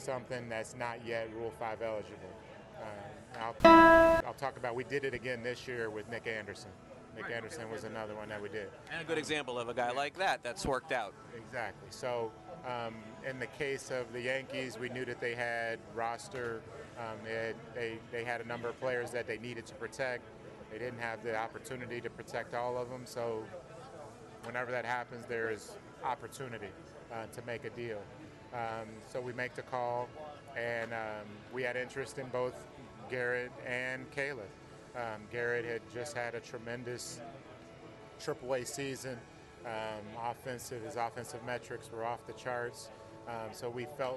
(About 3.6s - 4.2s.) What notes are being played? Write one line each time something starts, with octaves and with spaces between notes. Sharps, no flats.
E4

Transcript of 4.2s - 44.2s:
I'll, talk about, we did it again this year with Nick Anderson. Nick right, Anderson was another one that we did. And a good example of a guy like that that's worked out. Exactly. So, um, in the case of the Yankees, we knew that they had roster, um, they, had, they, they had a number of players that they needed to protect. They didn't have the opportunity to protect all of them. So, whenever that happens, there is opportunity uh, to make a deal. Um, so we make the call, and um, we had interest in both Garrett and Caleb. Um, Garrett had just had a tremendous AAA season. Um, offensive, his offensive metrics were off the charts. Um, so we felt